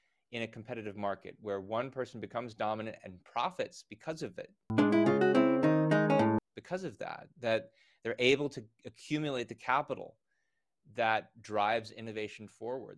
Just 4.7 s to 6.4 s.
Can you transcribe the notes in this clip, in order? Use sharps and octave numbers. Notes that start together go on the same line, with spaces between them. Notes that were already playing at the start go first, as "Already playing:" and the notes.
Already playing: A2
G#3 D4
E4
C#3 F4
F#4
C4 E4
D#3 D#4
G#3 D#4
C#4
A2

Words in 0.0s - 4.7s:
in a competitive market where one person becomes dominant and profits because of it,